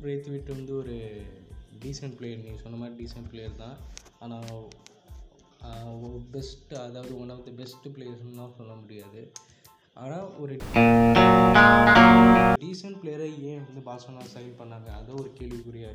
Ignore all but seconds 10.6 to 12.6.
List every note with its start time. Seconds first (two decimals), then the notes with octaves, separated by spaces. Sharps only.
10.76 A#2
11.16 A#2 F#3
11.55 A#2 G#3
11.87 G#3
11.95 A#2 F#3 A#3
12.36 A#2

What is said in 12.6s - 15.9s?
டீசென்ட் பிளேயரை ஏன் வந்து பாசனா சைன் பண்ணாங்க? அது ஒரு கேள்விக்குறியாக